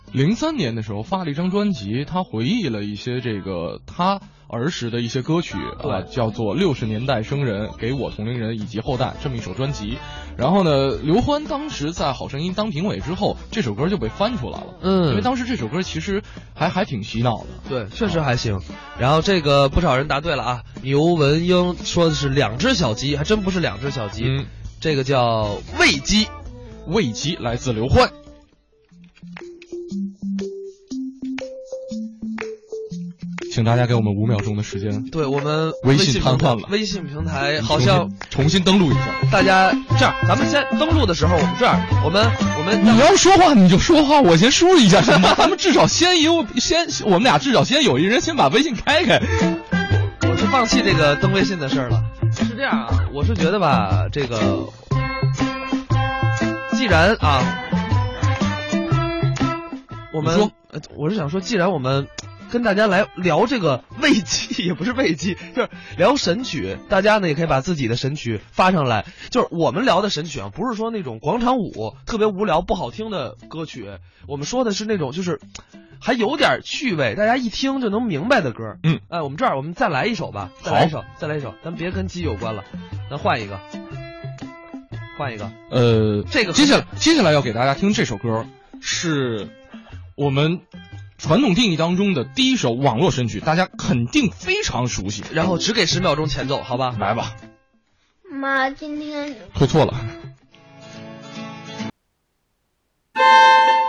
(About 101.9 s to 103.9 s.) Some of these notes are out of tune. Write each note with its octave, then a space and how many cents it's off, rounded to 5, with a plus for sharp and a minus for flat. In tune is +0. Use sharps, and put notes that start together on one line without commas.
C5 +0 A5 +25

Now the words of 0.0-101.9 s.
零三年的时候发了一张专辑，他回忆了一些这个他儿时的一些歌曲啊，对叫做《六十年代生人给我同龄人以及后代》这么一首专辑。然后呢，刘欢当时在《好声音》当评委之后，这首歌就被翻出来了，嗯因为当时这首歌其实还还挺洗脑的。对，确实还行。然后这个不少人答对了啊，牛文英说的是两只小鸡，还真不是两只小鸡，嗯，这个叫喂鸡。喂鸡来自刘欢。请大家给我们五秒钟的时间，对我们微信瘫痪了微信平台好像重新登录一下。大家这样，咱们先登录的时候，我们这样，我们我们你要说话你就说话，我先输入一下行吗？咱们至少先有先，我们俩至少先有一人先把微信开开。我是放弃这个登微信的事儿了。是这样啊，我是觉得吧，这个既然啊，我们我是想说，既然我们跟大家来聊这个慰藉，也不是慰藉， 就是聊神曲，大家呢也可以把自己的神曲发上来。就是我们聊的神曲啊，不是说那种广场舞特别无聊不好听的歌曲，我们说的是那种就是还有点趣味，大家一听就能明白的歌。嗯，哎，我们这样，我们再来一首吧，再来一首，再来一首，咱别跟鸡有关了，咱换一个，换一个。呃，这个接下来接下来要给大家听这首歌，是我们传统定义当中的第一首网络神曲，大家肯定非常熟悉。然后只给十秒钟前奏，好吧？来吧，妈，今天推错了，